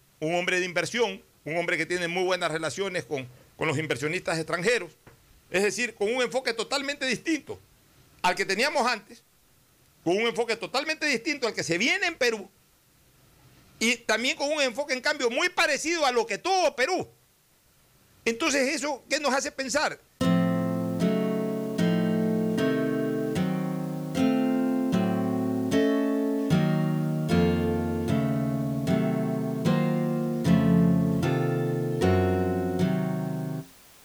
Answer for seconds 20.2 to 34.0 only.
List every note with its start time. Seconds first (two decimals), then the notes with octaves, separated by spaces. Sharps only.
20.21 A2 F3 C4
21.00 C#3 F#3 A3 D#4
21.78 A2 F3 A3 D#4
22.58 C3 D#3 A3 D#4
23.35 D#3 F#3 C4
24.15 A3 C4 F4 C5 F5
24.92 A2 F#3 C4 F#4
25.71 A3 C#4 A4 D#5
26.50 D#3 F#3 A#3 D#4
27.29 F2 D#3 A#3 F4 A4
28.08 D#2 C#3 A3
28.87 C3 D#3 F#3 A3
29.65 D#3 F#3 A#3 F4 C5
30.44 F2 C#3 F3 A3
31.22 C3 D#3 A#3 F4 A4
32.01 F#2 F3 C4 F#4 A#4
32.79 C3 D#3 F#3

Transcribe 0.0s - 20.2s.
un hombre de inversión, un hombre que tiene muy buenas relaciones con, con los inversionistas extranjeros, es decir, con un enfoque totalmente distinto al que teníamos antes, con un enfoque totalmente distinto al que se viene en Perú y también con un enfoque en cambio muy parecido a lo que tuvo Perú. Entonces eso, ¿qué nos hace pensar?